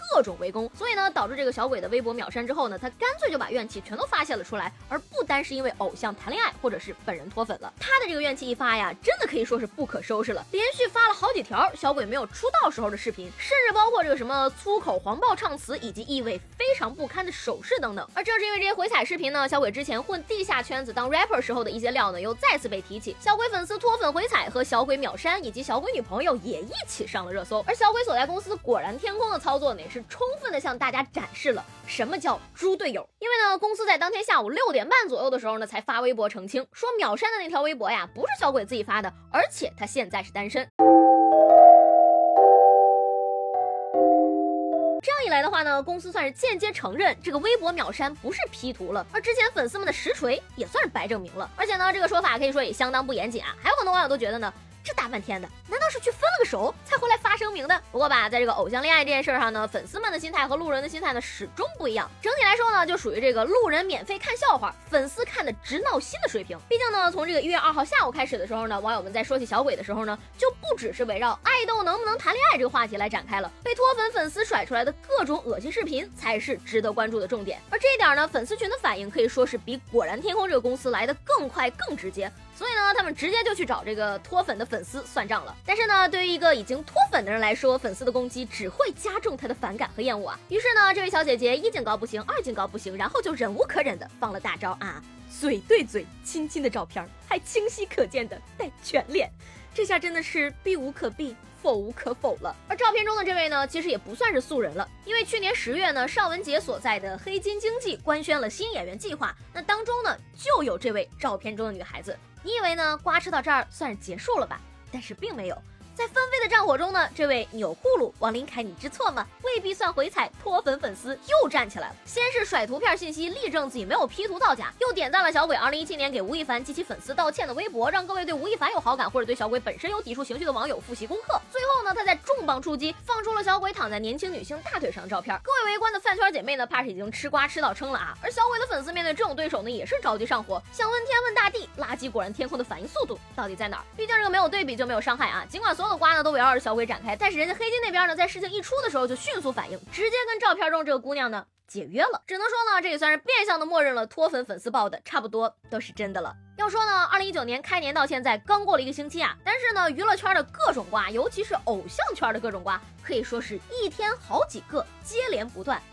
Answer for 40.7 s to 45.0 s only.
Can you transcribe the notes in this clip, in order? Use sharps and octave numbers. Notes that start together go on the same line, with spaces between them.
E4 A4 C5 G5
D#5
E5
F5
F#5
G4 B4 D5 G5
F#5
D#4 G4 C5 F5
E5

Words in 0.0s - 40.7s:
各种围攻，所以呢，导致这个小鬼的微博秒删之后呢，他干脆就把怨气全都发泄了出来，而不单是因为偶像谈恋爱或者是本人脱粉了。他的这个怨气一发呀，真的可以说是不可收拾了，连续发了好几条小鬼没有出道时候的视频，甚至包括这个什么粗口黄暴唱词以及意味非常不堪的手势等等。而正是因为这回踩视频呢，小鬼之前混地下圈子当 rapper 时候的一些料呢，又再次被提起。小鬼粉丝脱粉回踩和小鬼秒删以及小鬼女朋友也一起上了热搜。而小鬼所在公司果然天空的操作呢，也是充分的向大家展示了什么叫猪队友。因为呢，公司在当天下午六点半左右的时候呢，才发微博澄清说秒删的那条微博呀，不是小鬼自己发的，而且他现在是单身。